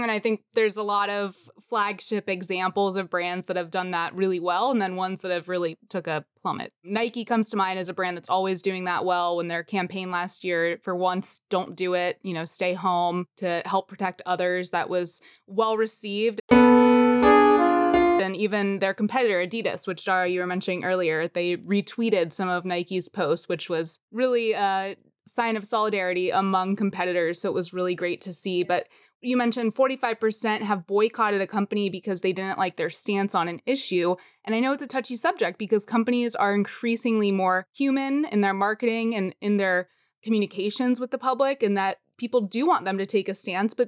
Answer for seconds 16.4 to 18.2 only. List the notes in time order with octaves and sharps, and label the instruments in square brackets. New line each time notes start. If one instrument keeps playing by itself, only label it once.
[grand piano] B3 [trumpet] A4
[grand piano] D4 [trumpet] G#4
[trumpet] F4
[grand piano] F4